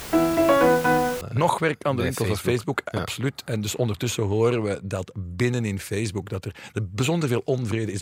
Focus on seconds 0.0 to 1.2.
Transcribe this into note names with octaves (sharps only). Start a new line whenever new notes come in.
E3 B3 E4 E5
C#3 E4 E5
C#4 C#5
E3 B3 B4
D#3 B3 B4